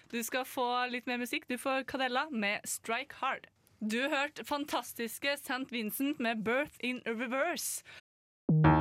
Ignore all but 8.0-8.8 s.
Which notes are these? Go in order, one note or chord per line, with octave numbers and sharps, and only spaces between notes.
D#3
D#2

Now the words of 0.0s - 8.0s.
Du skal få litt mer musikk. Du får Cadella med 'Strike Hard'. Du hørte fantastiske St. Vincent med 'Birth in Reverse'.